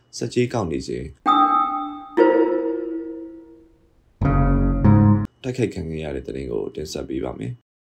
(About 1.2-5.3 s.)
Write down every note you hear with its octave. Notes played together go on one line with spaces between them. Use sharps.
D4 G5 D#6 E6
E4 F4 A#4 C5
F#1 C#3
G#2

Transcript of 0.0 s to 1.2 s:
စက်ကြီးကောက်နေစဉ်